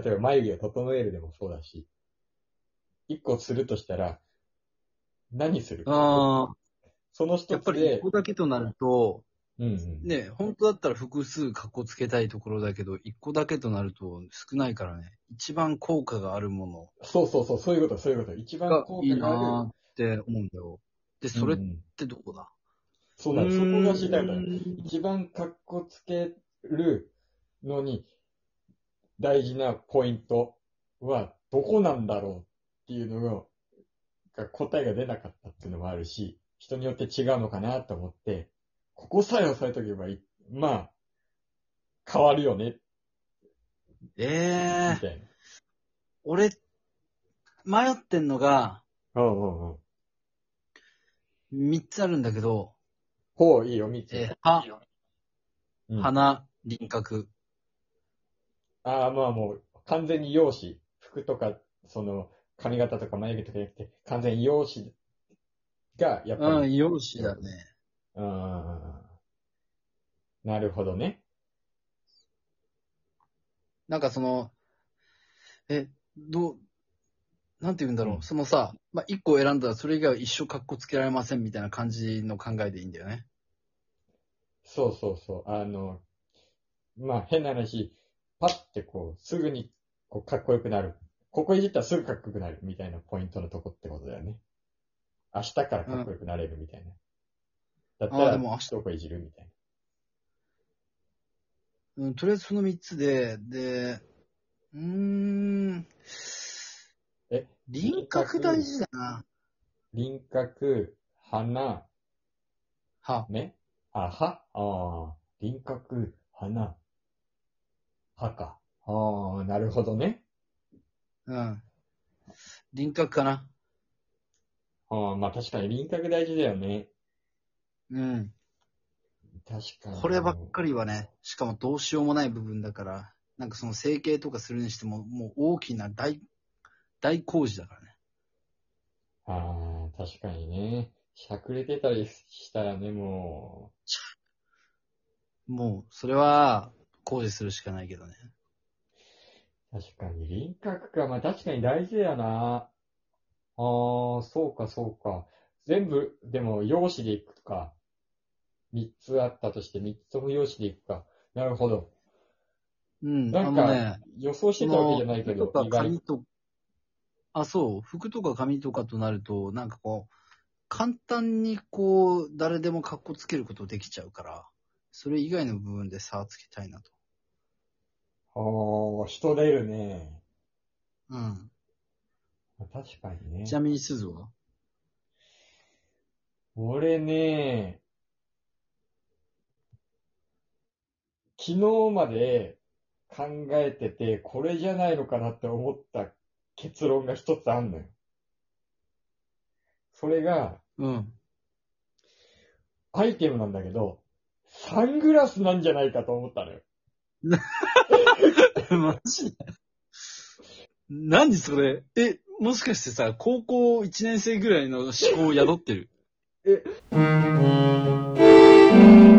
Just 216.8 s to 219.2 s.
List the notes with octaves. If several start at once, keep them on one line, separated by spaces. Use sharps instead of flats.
D#3
C#3
E4 G4 A4
G3 A3 B3